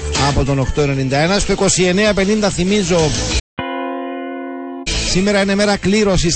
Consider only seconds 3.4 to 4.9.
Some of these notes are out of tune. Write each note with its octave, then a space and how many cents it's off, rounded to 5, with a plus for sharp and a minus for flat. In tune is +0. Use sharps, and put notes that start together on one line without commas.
C4 +40 F4 +0 B4 +0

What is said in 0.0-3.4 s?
από τον 891. Στο 2950 θυμίζω